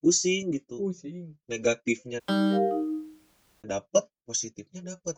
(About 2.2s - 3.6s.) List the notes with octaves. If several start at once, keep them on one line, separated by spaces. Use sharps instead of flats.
G3 D#4
G4 A#4 F5
D#4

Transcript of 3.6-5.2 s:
dapat positifnya dapat